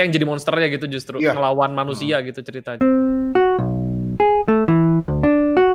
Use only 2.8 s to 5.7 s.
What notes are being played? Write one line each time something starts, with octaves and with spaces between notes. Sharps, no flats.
C4
F#4
B1
G#4
A3
E3
D2
D4
F#4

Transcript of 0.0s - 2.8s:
yang jadi monsternya gitu justru Iya. ngelawan manusia gitu ceritanya.